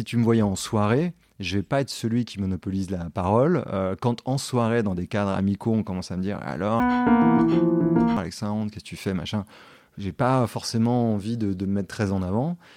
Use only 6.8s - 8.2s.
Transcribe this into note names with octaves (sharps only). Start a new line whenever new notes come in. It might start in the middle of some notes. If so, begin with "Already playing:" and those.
Already playing: B3
A#3
E3
E3
F3
E3
A#3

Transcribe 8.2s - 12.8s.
Alexandre, qu'est-ce que tu fais, machin j'ai pas forcément envie de, de, me mettre très en avant.